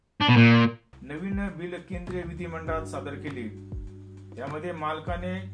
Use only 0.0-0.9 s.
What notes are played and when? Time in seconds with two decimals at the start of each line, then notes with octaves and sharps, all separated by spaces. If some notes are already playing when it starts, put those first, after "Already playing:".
0.22 D4
0.29 B2
0.37 A#2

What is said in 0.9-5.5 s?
नवीन बिल केंद्रीय विधिमंडळात सादर केले. त्यामध्ये मालकाने